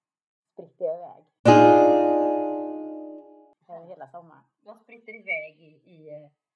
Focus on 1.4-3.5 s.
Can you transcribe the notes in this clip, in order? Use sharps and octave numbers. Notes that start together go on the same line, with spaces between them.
D4 D#4 F4 G#4